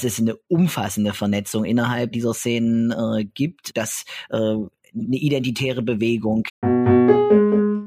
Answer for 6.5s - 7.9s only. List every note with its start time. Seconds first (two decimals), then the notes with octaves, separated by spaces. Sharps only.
6.63 B2
6.86 B2
7.08 G#4
7.30 G#3
7.52 G#3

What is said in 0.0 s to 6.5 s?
es eine umfassende Vernetzung innerhalb dieser Szenen äh, gibt, dass äh, eine identitäre Bewegung